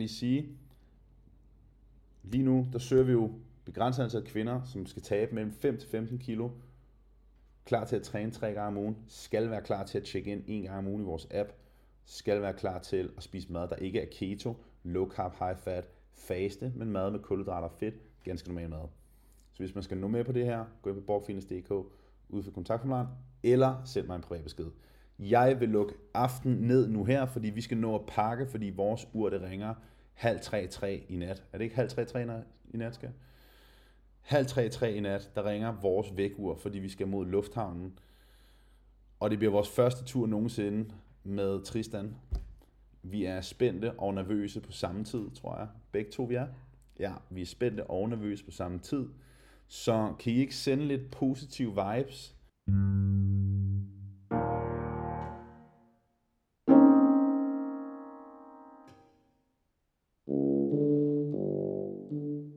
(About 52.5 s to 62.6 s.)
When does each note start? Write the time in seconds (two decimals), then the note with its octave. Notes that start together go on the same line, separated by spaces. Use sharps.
52.68 G2
54.31 D#1 D#2 A#2 A#3
56.68 A#3 C4 C#4 D#4
60.28 C#2
60.72 D3
61.33 G1
62.11 D3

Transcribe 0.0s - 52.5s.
lige sige, lige nu, der søger vi jo begrænset antal kvinder, som skal tabe mellem 5 til 15 kilo, klar til at træne tre gange om ugen, skal være klar til at tjekke ind en gang om ugen i vores app, skal være klar til at spise mad, der ikke er keto, low carb, high fat, faste, men mad med kulhydrater og fedt, ganske normal mad. Så hvis man skal nå med på det her, gå ind på borgfitness.dk, ud for kontaktformularen, eller send mig en privat besked. Jeg vil lukke aften ned nu her, fordi vi skal nå at pakke, fordi vores ur det ringer halv tre tre i nat. Er det ikke halv tre tre i nat, skal? Halv tre tre i nat, der ringer vores vækur, fordi vi skal mod lufthavnen. Og det bliver vores første tur nogensinde med Tristan. Vi er spændte og nervøse på samme tid, tror jeg. Begge to vi er. Ja, vi er spændte og nervøse på samme tid. Så kan I ikke sende lidt positive vibes